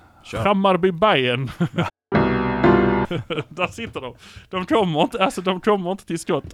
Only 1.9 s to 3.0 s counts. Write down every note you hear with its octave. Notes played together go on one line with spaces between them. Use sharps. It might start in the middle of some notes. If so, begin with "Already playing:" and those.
C2 B2 G3
C2 B2 G3 F4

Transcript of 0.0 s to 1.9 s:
Kör. Hammarby Bayern.